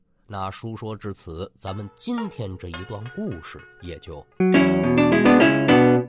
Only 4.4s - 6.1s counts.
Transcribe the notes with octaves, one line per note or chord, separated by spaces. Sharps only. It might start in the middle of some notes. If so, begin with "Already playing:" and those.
Already playing: F#3
E2 C#4 E4
B2
D4
G#3 E4
B3 D4
C#2 C#4 E4
B2 B3 D4